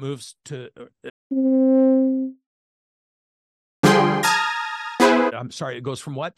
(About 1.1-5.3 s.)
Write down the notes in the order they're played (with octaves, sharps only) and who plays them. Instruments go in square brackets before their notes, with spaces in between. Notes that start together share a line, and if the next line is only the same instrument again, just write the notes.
[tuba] C4
[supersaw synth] D3 F3 G3 G#4 G5 C6
A5 A#5 D#6 F6 G#6 A#6
B3 E4 G#4 B4 C5